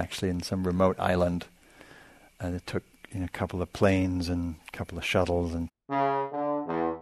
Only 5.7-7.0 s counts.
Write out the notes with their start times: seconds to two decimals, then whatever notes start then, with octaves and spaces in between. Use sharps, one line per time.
5.90 C#3
6.32 D3
6.66 E2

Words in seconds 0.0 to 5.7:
actually, in some remote island. And it took you know, a couple of planes and a couple of shuttles and